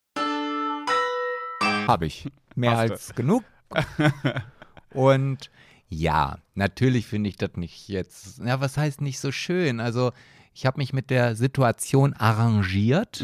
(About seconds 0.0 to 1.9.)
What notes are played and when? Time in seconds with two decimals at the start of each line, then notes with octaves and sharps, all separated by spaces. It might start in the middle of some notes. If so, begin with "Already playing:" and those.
0.16 D4 A4 A5
0.87 B4 B5 E6 A#6
1.61 G#2 G5 D6 E7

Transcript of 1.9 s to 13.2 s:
Hab ich. Mehr als genug. Und ja, natürlich finde ich das nicht jetzt. Ja, was heißt nicht so schön? Also, ich habe mich mit der Situation arrangiert.